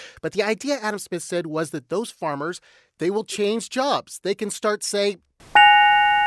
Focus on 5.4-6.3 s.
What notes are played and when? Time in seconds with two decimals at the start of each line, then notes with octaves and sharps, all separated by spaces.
5.55 G#5 F#6 A#6 C#7 F7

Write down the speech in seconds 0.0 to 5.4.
But the idea Adam Smith said was that those farmers, they will change jobs. They can start, say,